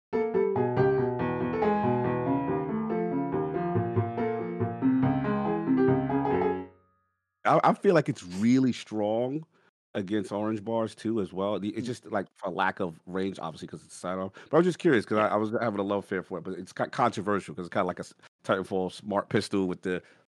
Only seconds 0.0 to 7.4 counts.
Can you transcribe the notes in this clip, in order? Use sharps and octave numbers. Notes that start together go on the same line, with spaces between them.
A#3 A4
G3 A4
B2 G#4
C#2 G4
B2
E2
E2
A4
G#3 G#4
B2
E2
C#3
D#2
A3
F3 A4
C#3
D#2
F3
A#2
A#2
A#3 A4
F3
A#2
C3
C#2
G#3
E3 G#4
C3
G4
C#2
C#3 G#4
G#4
F#2 A4
G#4